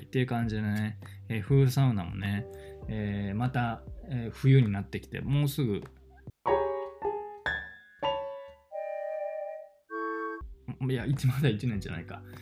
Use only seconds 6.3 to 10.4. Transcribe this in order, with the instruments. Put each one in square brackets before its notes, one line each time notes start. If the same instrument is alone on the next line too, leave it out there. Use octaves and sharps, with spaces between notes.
[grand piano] G4 G#4 C#5 A#5 B5 C#6
G#4 A5
G#6 A6
C#5 A5 B5 F7
[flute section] D5 D#5 G5
E4 A4 C#6 G6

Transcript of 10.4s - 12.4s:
いや、まだ1年じゃないか。